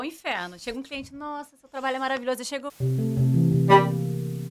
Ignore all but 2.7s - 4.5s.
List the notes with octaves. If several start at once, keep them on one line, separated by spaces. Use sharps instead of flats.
C3
A3
C3
E3
C3
G3 A#3